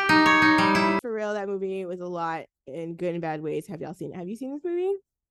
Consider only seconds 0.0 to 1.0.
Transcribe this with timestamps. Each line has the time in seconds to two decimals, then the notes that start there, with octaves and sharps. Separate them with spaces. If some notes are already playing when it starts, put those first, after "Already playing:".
Already playing: G4
0.09 D#4
0.26 C#5
0.42 D#4
0.58 G3
0.75 E4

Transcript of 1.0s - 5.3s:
For real, that movie was a lot in good and bad ways. Have y'all seen it? Have you seen this movie?